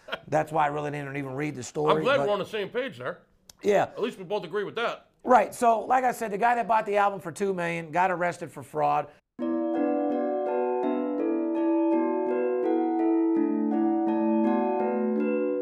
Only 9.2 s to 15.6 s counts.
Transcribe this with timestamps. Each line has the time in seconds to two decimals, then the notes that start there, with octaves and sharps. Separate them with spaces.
9.39 B3 E4 D5
9.74 B3 D4 B4 D5 F#5
10.10 B3 F#4 D5 F#5
10.46 F#4 B4 F#5 A5
10.83 B3 D4 B4 E5
11.18 E4 A4 D5
11.55 E4 D5 A5
11.91 B3 F#4 D5 A5
12.27 B3 F#4 B4
12.63 E4 A4 F#5
12.99 E4 A4 E5
13.35 A3 D4 A4
13.71 E4 D5 F#5
14.07 A3 E4 D5 A5
14.44 B3 F#4 D5 F#5 A5
14.80 A3 F#4 B4
15.16 D4 F#4 B4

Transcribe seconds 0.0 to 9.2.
That's why I really didn't even read the story. I'm glad but- we're on the same page there. Yeah, At least we both agree with that. Right. So, like I said, the guy that bought the album for two million got arrested for fraud.